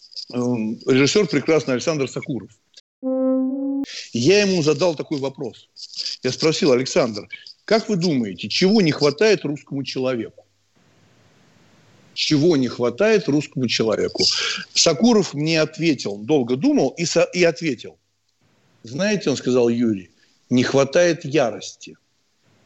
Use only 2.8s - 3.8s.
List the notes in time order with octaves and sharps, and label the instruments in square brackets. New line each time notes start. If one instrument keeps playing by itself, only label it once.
[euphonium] C4
C#4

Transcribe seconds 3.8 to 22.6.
я ему задал такой вопрос. Я спросил, Александр, как вы думаете, чего не хватает русскому человеку? Чего не хватает русскому человеку? Сакуров мне ответил, долго думал и, со, и ответил. Знаете, он сказал Юрий, не хватает ярости.